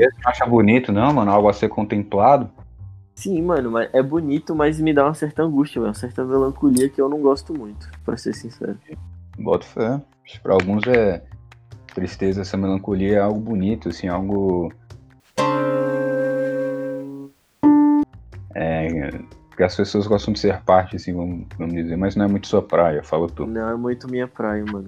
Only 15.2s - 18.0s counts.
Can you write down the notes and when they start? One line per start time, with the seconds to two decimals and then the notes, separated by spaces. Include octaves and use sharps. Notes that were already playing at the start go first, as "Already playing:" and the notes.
15.38 C#3 C4 D4 C5
17.63 D4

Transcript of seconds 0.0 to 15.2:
Você não acha bonito, não, mano? Algo a ser contemplado? Sim, mano, mas é bonito, mas me dá uma certa angústia. Uma certa melancolia que eu não gosto muito, pra ser sincero. Boto fé. Pra alguns é tristeza, essa melancolia é algo bonito, assim, algo